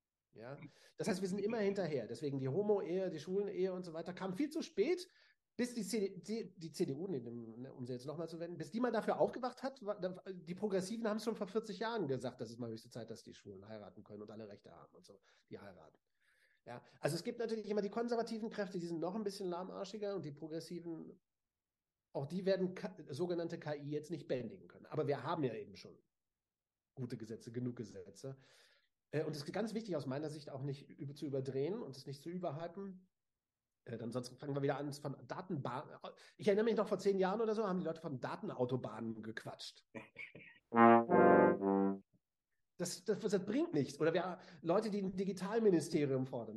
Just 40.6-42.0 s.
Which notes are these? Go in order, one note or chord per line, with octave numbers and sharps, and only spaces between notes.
A#2
G2 B2 D3 D#3 F3
G2